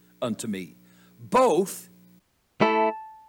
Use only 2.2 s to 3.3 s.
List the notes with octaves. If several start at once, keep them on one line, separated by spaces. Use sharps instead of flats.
A3 E4 A4 A5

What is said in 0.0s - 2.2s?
unto me, both